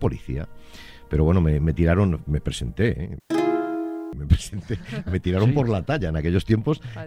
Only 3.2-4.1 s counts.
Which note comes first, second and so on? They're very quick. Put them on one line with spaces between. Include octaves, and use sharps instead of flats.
E4 G#4 F4